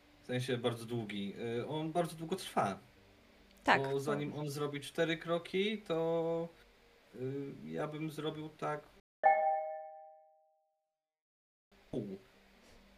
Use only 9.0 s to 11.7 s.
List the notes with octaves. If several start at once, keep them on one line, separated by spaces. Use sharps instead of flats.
D#5 G5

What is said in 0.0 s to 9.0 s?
W sensie bardzo długi. Y, on bardzo długo trwa. tak. Bo zanim on zrobi cztery kroki, to y, ja bym zrobił tak